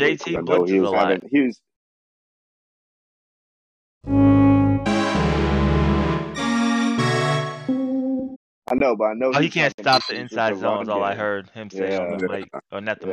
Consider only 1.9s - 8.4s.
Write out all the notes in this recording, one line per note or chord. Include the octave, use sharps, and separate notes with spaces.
G#1 C#4
G#3 E4 C#5 G5
D2 D3 E3 G3 G#3
A#3 C#4 D6 A#6
B2 D3 E5 C#6 G#6 A#6
C4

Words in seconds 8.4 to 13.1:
I know, but I know Oh, he can't stop the inside run zones. All I heard him say on the mic, or not the Yeah.